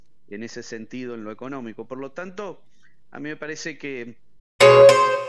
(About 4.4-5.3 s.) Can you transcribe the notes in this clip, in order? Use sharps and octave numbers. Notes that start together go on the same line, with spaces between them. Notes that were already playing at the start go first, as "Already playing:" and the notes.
B2 G#3 C#5
C5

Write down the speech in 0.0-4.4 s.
en ese sentido en lo económico. Por lo tanto, a mí me parece que